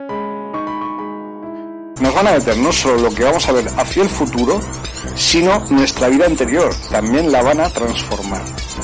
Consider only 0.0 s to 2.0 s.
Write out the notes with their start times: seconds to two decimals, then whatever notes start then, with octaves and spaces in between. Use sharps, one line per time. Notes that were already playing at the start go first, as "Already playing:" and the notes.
Already playing: C#4
0.09 G#3 B5
0.53 D#4 C#6
0.67 B5
0.81 C#6
0.98 G#3 B5
1.43 E4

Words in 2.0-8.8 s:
nos van a meter no solo lo que vamos a ver hacia el futuro, sino nuestra vida anterior. También la van a transformar.